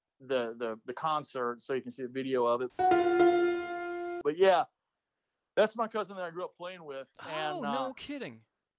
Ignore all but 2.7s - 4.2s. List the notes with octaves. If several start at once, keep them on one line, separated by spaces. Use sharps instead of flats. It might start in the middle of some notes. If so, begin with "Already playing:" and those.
F#4
F4
F4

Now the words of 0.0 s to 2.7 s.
the the the concert so you can see a video of it.